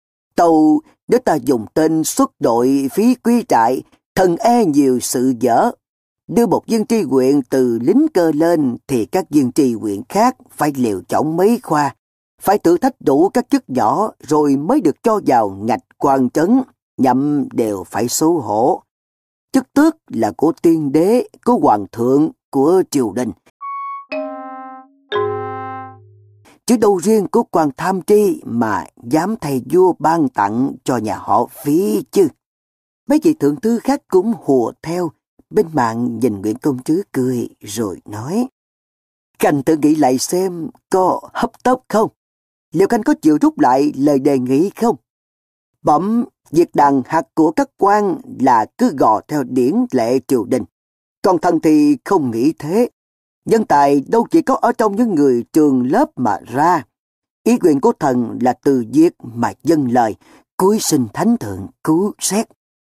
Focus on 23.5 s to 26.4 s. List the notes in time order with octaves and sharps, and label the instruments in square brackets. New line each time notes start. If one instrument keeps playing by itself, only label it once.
[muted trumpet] C#6
[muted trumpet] C4 [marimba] C#4 D#5
[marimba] G#2 F#4 G#4 [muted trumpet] C4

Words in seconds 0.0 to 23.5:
Tâu nếu ta dùng tên xuất đội phí quý trại, thần e nhiều sự dở. Đưa một viên tri huyện từ lính cơ lên thì các viên tri huyện khác phải liều chỏng mấy khoa, phải thử thách đủ các chức nhỏ rồi mới được cho vào ngạch quan trấn, nhậm đều phải xấu hổ. Chức tước là của tiên đế, của hoàng thượng, của triều đình,